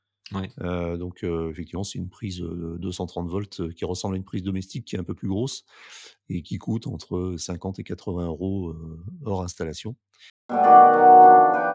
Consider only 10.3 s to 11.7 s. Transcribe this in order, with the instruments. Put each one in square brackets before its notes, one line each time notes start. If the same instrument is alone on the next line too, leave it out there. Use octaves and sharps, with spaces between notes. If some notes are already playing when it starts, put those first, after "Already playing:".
[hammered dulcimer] B2 G3 A3
D#3 F#4 G#4 D5
F#3
F3 D4
B4 G5 C#6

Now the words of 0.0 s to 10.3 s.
Oui. Euh, donc effectivement, c'est une prise de 230 volts qui ressemble à une prise domestique qui est un peu plus grosse et qui coûte entre 50 et 80 euros hors installation.